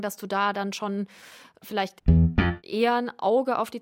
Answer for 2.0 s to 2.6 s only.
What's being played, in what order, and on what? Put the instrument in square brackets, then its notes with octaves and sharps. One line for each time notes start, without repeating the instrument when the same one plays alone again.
[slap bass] E2
F2